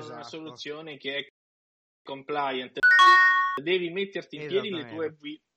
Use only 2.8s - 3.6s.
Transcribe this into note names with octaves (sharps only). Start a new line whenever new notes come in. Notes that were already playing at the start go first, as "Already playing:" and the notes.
F#6
A#6
C#6
A#6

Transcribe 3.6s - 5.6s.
Devi metterti in piedi le tue